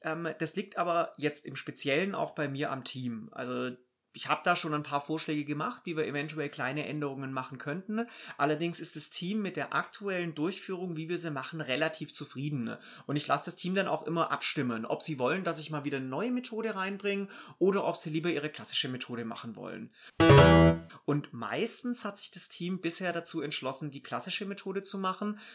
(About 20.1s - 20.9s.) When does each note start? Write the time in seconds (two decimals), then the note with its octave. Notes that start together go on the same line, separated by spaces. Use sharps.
20.20 E3
20.29 C#3
20.37 E2 E3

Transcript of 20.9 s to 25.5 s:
Und meistens hat sich das Team bisher dazu entschlossen, die klassische Methode zu machen.